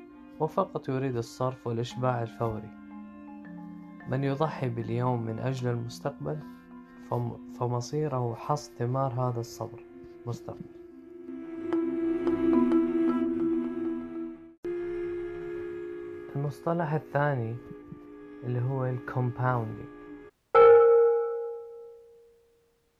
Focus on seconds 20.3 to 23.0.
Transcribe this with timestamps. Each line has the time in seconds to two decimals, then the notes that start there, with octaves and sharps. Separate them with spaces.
20.55 A#4 C5 G#5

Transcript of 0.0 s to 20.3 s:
وفقط يريد الصرف والإشباع الفوري. من يضحي باليوم من أجل المستقبل فمصيره حصد ثمار هذا الصبر. مستقبل. المصطلح الثاني اللي هو ال compounding